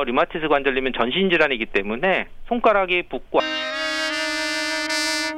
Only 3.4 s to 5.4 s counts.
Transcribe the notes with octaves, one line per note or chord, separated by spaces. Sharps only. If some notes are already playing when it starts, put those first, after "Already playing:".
Already playing: C4 D#4
C#4
D4
D4